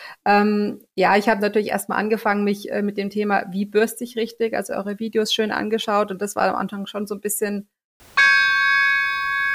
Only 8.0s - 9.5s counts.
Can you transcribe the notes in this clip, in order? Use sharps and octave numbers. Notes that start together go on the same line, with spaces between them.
C#6 G6 G#6 C#7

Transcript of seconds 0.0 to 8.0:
ähm, ja, ich habe natürlich erstmal angefangen, mich äh, mit dem Thema, wie bürste ich richtig, also eure Videos schön angeschaut und das war am Anfang schon so ein bisschen